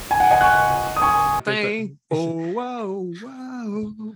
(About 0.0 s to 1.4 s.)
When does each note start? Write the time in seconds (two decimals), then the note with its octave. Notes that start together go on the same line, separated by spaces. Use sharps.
0.11 G#5
0.20 F#5
0.31 D#5 G#5
0.41 C#6 F#6
0.96 D#6
1.01 G#5 C#6